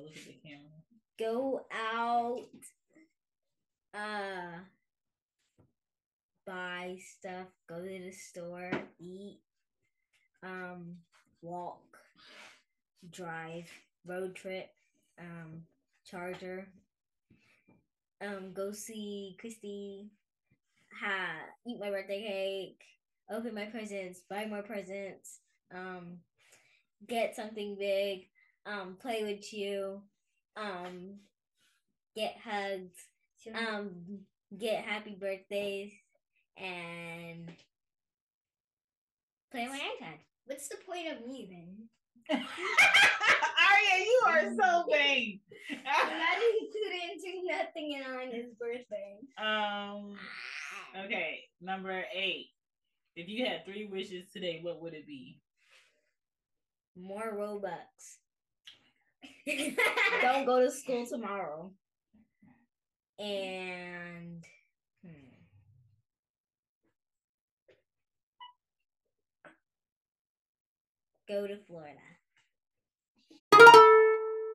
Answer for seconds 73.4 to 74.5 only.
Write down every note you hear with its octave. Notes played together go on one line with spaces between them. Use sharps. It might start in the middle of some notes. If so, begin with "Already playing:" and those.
G#4
A#4
A#5
A4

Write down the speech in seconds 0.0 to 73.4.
Look at the camera. go out. Uh, buy stuff. Go to the store. Eat. Um, walk. Drive. Road trip. Um, charger. Um, go see Christy. Ha! Eat my birthday cake. Open my presents. Buy more presents. Um, get something big. Um, play with you. Um, get hugs. Um, get happy birthdays and play on my iPad. What's the point of me then? Aria, you are so vain. I didn't do nothing on his birthday. um. Okay, number eight. If you had three wishes today, what would it be? More Robux. Don't go to school tomorrow. and hmm. go to Florida.